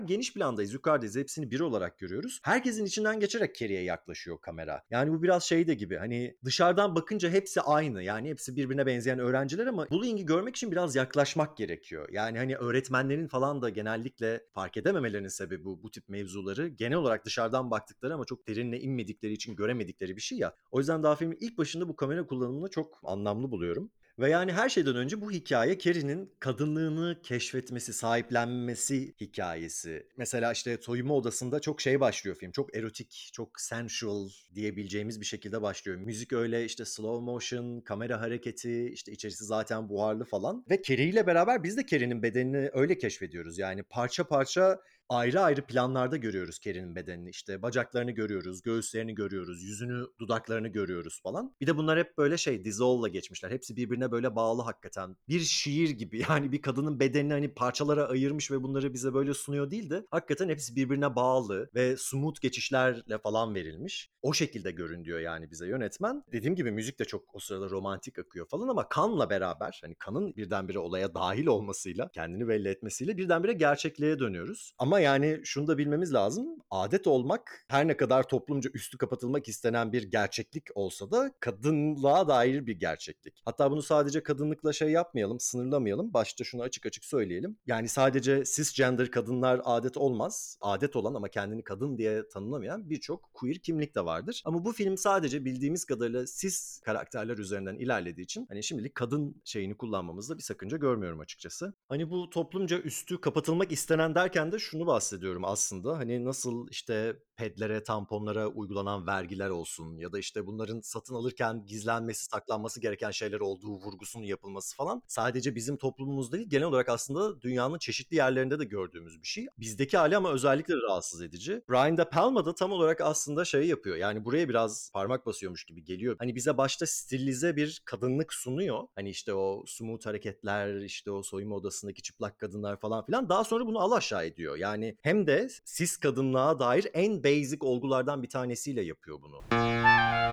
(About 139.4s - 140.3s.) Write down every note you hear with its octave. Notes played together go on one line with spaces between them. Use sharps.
A#2
A5
G5
F5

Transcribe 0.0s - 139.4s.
Geniş plandayız, yukarıdayız. Hepsini bir olarak görüyoruz. Herkesin içinden geçerek Carrie'ye yaklaşıyor kamera. Yani bu biraz şey de gibi hani dışarıdan bakınca hepsi aynı. Yani hepsi birbirine benzeyen öğrenciler ama bullying'i görmek için biraz yaklaşmak gerekiyor. Yani hani öğretmenlerin falan da genellikle fark edememelerinin sebebi bu, bu tip mevzuları genel olarak dışarıdan baktıkları ama çok derinle inmedikleri için göremedikleri bir şey ya. O yüzden daha filmin ilk başında bu kamera kullanımını çok anlamlı buluyorum. Ve yani her şeyden önce bu hikaye Carrie'nin kadınlığını keşfetmesi, sahiplenmesi hikayesi. Mesela işte soyunma odasında çok şey başlıyor film. Çok erotik, çok sensual diyebileceğimiz bir şekilde başlıyor. Müzik öyle işte slow motion, kamera hareketi, işte içerisi zaten buharlı falan. Ve Carrie ile beraber biz de Carrie'nin bedenini öyle keşfediyoruz. Yani parça parça ayrı ayrı planlarda görüyoruz Carrie'nin bedenini. İşte bacaklarını görüyoruz, göğüslerini görüyoruz, yüzünü, dudaklarını görüyoruz falan. Bir de bunlar hep böyle şey dissolve'la geçmişler. Hepsi birbirine böyle bağlı hakikaten. Bir şiir gibi yani bir kadının bedenini hani parçalara ayırmış ve bunları bize böyle sunuyor değil de hakikaten hepsi birbirine bağlı ve smooth geçişlerle falan verilmiş. O şekilde görün yani bize yönetmen. Dediğim gibi müzik de çok o sırada romantik akıyor falan ama kanla beraber hani kanın birdenbire olaya dahil olmasıyla kendini belli etmesiyle birdenbire gerçekliğe dönüyoruz. Ama yani şunu da bilmemiz lazım. Adet olmak her ne kadar toplumca üstü kapatılmak istenen bir gerçeklik olsa da kadınlığa dair bir gerçeklik. Hatta bunu sadece kadınlıkla şey yapmayalım, sınırlamayalım. Başta şunu açık açık söyleyelim. Yani sadece cisgender kadınlar adet olmaz. Adet olan ama kendini kadın diye tanımlamayan birçok queer kimlik de vardır. Ama bu film sadece bildiğimiz kadarıyla cis karakterler üzerinden ilerlediği için hani şimdilik kadın şeyini kullanmamızda bir sakınca görmüyorum açıkçası. Hani bu toplumca üstü kapatılmak istenen derken de şunu bahsediyorum aslında. Hani nasıl işte pedlere, tamponlara uygulanan vergiler olsun ya da işte bunların satın alırken gizlenmesi, saklanması gereken şeyler olduğu vurgusunun yapılması falan sadece bizim toplumumuz değil genel olarak aslında dünyanın çeşitli yerlerinde de gördüğümüz bir şey. Bizdeki hali ama özellikle rahatsız edici. Brian De Palma da tam olarak aslında şey yapıyor. Yani buraya biraz parmak basıyormuş gibi geliyor. Hani bize başta stilize bir kadınlık sunuyor. Hani işte o smooth hareketler, işte o soyunma odasındaki çıplak kadınlar falan filan. Daha sonra bunu al aşağı ediyor. Yani hem de sis kadınlığa dair en basic olgulardan bir tanesiyle yapıyor bunu.